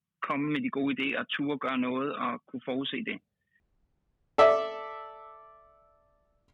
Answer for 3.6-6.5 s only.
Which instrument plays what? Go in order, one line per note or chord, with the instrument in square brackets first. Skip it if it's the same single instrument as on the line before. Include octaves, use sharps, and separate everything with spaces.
[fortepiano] A4 D5 E5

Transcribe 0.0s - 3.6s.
komme med de gode idéer og ture gøre noget og kunne forudse det?